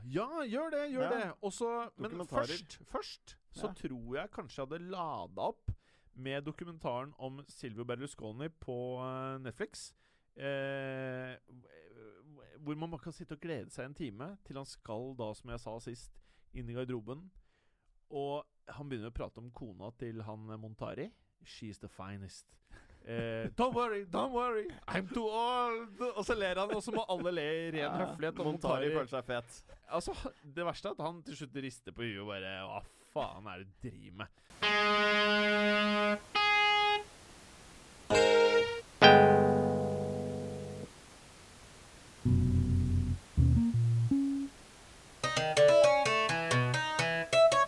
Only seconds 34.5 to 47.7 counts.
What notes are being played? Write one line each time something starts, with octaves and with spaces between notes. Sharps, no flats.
G#3
G#4
G#2 A#4 C5
G1 G#3 B3 G5
F1 F#2 B2
D#2 B2 C#4
A#3
A#2
C#4
D#4
D#3
D3
E4
C#4
A3
E3
B2
D#4
E3
E5
C#5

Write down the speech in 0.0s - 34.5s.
Ja, gjør det! Gjør Ja. det. Også, men først, først så Ja. tror jeg kanskje jeg hadde lada opp med dokumentaren om Silvio Berlusconi på eh, Netflix. Eh, hvor man bare kan sitte og glede seg en time til han skal da, som jeg sa sist, inn i garderoben. Og han begynner å prate om kona til han Montari. She's the finest. Eh, don't worry, don't worry, I'm too old. Og så ler han, og så må alle le i ren høflighet. Og Montari Montari føler seg fet. Altså, Det verste er at han til slutt rister på huet og bare Hva faen er det du driver med?